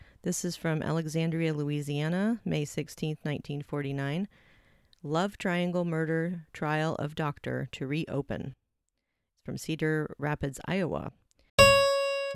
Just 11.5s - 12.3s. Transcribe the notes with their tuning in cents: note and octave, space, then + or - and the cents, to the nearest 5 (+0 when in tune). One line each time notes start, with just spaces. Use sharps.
C#5 +0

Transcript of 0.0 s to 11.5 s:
This is from Alexandria, Louisiana, May 16, 1949. Love Triangle Murder Trial of Doctor to reopen. It's from Cedar Rapids, Iowa.